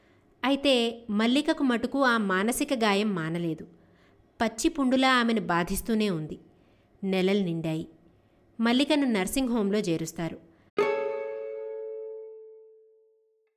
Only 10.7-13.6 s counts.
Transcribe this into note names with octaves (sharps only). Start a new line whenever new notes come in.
G#4 A4 C#5